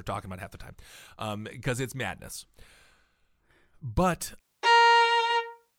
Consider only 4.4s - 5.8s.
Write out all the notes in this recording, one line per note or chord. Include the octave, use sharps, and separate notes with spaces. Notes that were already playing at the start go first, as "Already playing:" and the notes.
A#4